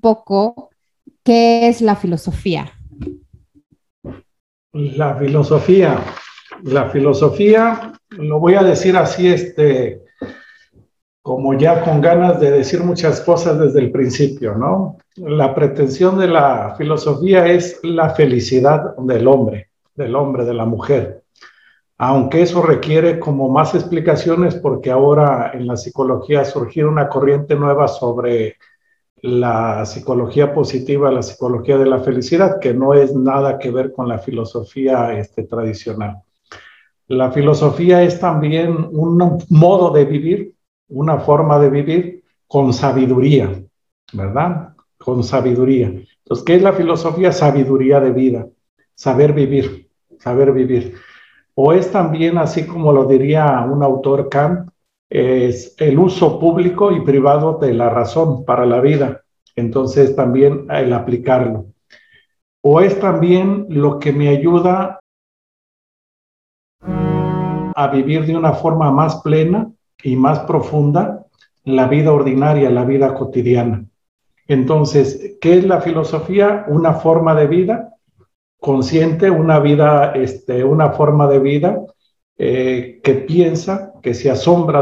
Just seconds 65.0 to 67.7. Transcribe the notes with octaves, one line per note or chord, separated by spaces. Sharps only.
G#1 D#3 F#3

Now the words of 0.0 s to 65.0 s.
poco qué es la filosofía. La filosofía, la filosofía, lo voy a decir así, este, como ya con ganas de decir muchas cosas desde el principio, ¿no? La pretensión de la filosofía es la felicidad del hombre, del hombre, de la mujer aunque eso requiere como más explicaciones porque ahora en la psicología ha surgido una corriente nueva sobre la psicología positiva, la psicología de la felicidad, que no es nada que ver con la filosofía este, tradicional. La filosofía es también un modo de vivir, una forma de vivir con sabiduría, ¿verdad? Con sabiduría. Entonces, ¿qué es la filosofía? Sabiduría de vida, saber vivir, saber vivir o es también, así como lo diría un autor Kant, es el uso público y privado de la razón para la vida. Entonces también el aplicarlo. O es también lo que me ayuda